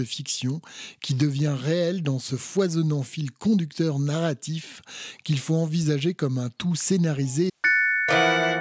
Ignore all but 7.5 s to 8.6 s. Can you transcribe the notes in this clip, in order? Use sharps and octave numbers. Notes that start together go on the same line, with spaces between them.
F#6 A6 C#7
E3 F3 A#3 E4 F#5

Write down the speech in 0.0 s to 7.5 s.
fiction qui devient réel dans ce foisonnant fil conducteur narratif qu'il faut envisager comme un tout scénarisé